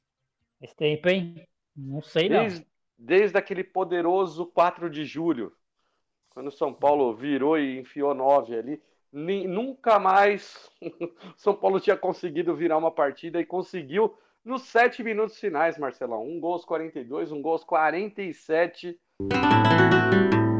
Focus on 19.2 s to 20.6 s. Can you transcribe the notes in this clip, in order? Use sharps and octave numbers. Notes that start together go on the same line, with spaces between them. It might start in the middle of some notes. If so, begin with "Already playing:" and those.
Already playing: G2
B3 C4
D4
A2 E4
E4
E3
F#4
C4 F#4
G3
A2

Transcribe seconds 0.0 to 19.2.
Esse tempo, hein? Não sei, não. Desde, desde aquele poderoso 4 de julho, quando o São Paulo virou e enfiou nove ali. Ni- Nunca mais São Paulo tinha conseguido virar uma partida e conseguiu nos sete minutos finais, Marcelão. Um gol aos 42, um gol aos 47